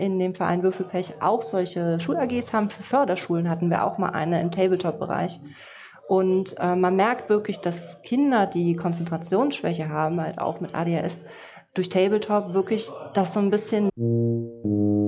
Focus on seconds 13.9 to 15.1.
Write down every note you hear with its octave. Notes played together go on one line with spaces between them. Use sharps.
A#2
G#2